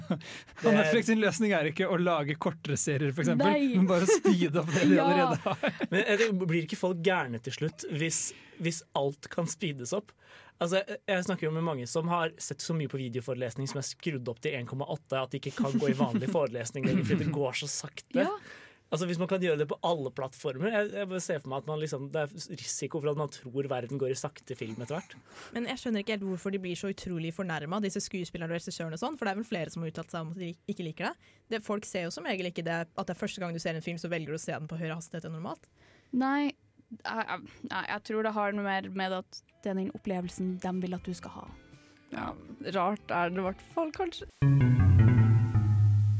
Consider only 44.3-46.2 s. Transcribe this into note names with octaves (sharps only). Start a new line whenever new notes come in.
C#3
B2
F#2
A2
B2
A2
G#2